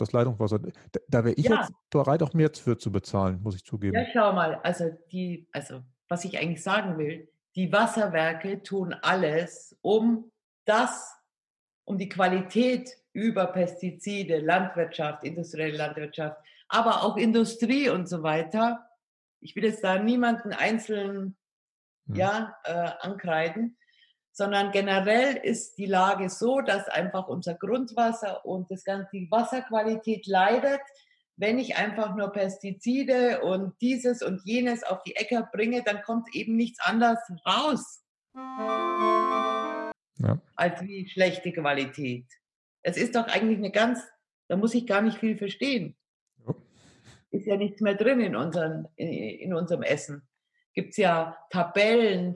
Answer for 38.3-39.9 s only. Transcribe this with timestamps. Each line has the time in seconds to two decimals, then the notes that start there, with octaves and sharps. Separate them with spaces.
38.36 C4
38.58 A3
38.68 D6
38.78 F4
39.00 A3 C#6
39.21 C4
39.31 D6
39.42 A3
39.63 D#4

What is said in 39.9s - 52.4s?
ja. als wie schlechte Qualität. Es ist doch eigentlich eine ganz, da muss ich gar nicht viel verstehen. Ja. Ist ja nichts mehr drin in, unseren, in, in unserem Essen. Gibt's ja Tabellen